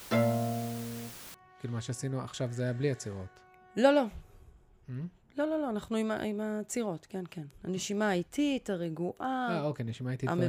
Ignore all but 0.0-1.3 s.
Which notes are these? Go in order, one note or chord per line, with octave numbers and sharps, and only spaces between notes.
A#2 E5 F5